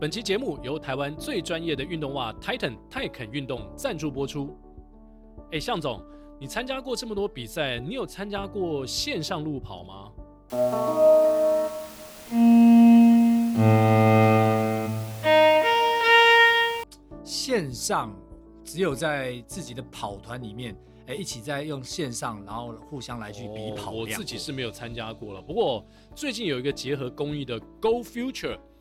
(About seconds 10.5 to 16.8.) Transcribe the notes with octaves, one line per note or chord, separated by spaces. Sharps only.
B2
A3
D#4
D#5
A#3
A2
D#4
A#4
A#4